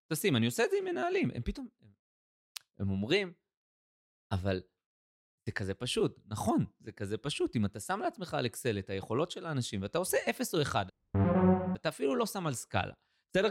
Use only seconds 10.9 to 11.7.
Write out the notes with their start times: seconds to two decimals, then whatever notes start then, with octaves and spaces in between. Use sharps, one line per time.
11.14 G2
11.24 F3
11.35 F#3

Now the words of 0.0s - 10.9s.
תשים, אני עושה את זה עם מנהלים. הם פתאום, הם, הם אומרים, אבל זה כזה פשוט. נכון, זה כזה פשוט. אם אתה שם לעצמך על אקסל את היכולות של האנשים, ואתה עושה 0 או 1,